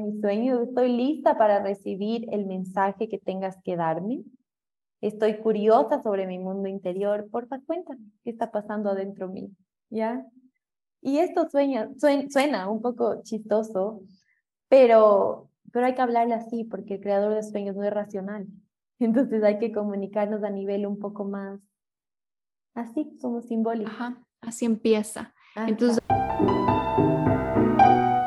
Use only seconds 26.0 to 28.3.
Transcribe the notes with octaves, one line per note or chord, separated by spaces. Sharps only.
C2 G5
A5
B2 G3 D#4
B5
C2 A5
C3 D#3
C2
B2 A3 D#4
G5
B2 F#5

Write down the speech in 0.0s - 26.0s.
mis sueños. Estoy lista para recibir el mensaje que tengas que darme. Estoy curiosa sobre mi mundo interior. Porfa, cuéntame qué está pasando adentro mío. ¿Ya? Y esto sueña, suena, un poco chistoso, pero, pero hay que hablarle así porque el creador de sueños no es racional. Entonces hay que comunicarnos a nivel un poco más así como simbólico. Ajá, así empieza. Entonces